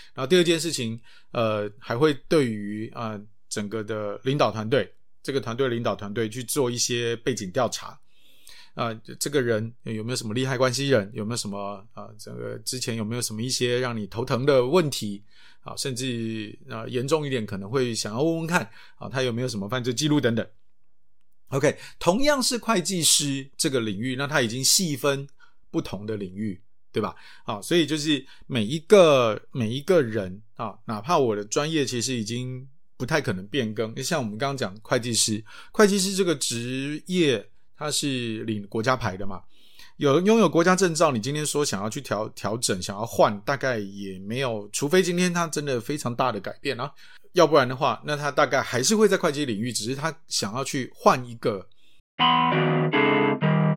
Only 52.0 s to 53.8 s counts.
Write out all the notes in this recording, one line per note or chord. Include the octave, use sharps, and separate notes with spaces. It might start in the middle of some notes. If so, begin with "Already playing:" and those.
E2 B3 F#5 B5 C6
D#3 F3 B3 F#4 D5
C#2 C4 D4 E4 G#4 A4
D#3 G3 A#4